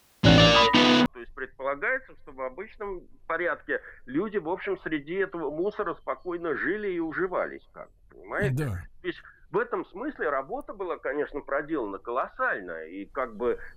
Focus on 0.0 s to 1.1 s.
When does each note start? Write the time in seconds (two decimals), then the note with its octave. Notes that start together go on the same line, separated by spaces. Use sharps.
0.24 A1 G#3 C4 D4 F#6
0.38 A#4 D5
0.55 B5 D#6
0.75 F3 B3 D#4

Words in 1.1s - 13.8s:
То есть предполагается, что в обычном порядке люди, в общем, среди этого мусора спокойно жили и уживались, как понимаете? Да. То есть в этом смысле работа была, конечно, проделана колоссальная и как бы,